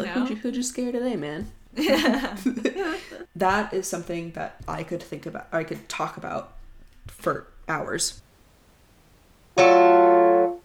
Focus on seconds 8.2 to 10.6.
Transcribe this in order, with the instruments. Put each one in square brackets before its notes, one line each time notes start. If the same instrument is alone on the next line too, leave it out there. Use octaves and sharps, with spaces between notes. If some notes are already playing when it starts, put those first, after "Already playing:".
[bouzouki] F#3 A3 A4 [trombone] F4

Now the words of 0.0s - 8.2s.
You Like, know? who'd, you, who'd you scare today, man? that is something that I could think about, I could talk about for hours.